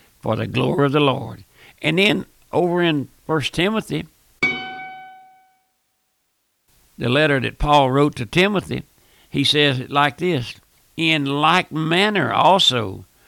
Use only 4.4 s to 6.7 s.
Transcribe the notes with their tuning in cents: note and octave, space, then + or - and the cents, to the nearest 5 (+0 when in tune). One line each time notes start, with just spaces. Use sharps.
F#5 +35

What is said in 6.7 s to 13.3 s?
the letter that Paul wrote to Timothy, he says it like this In like manner also